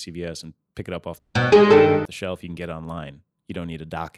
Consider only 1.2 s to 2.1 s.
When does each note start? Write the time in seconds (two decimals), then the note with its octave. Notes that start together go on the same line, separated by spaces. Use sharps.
1.35 B2
1.52 G#3 G#4
1.70 G2 D#3 A4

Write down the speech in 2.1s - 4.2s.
the shelf. You can get online. You don't need a doc